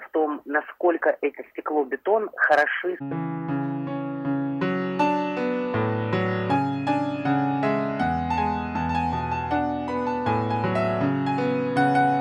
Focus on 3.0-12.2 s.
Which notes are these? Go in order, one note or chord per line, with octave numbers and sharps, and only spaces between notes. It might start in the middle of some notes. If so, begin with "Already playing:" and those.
Already playing: C#3
E3
C#3
C#4
C#3
F#3
D4 A5
B3
A2
F#3
C#3 G#5
D4 G#5
C#3 F#5
G#3 E5
E2 F#5
A5
G#3 G#5
E2 A5
A5
G#5
B2 A5
A5
D4 F#5
B3 B5
A5
A2 G#5
G#5
F#3
E5
C#3
G#5
B3
C#3 F#5
F#5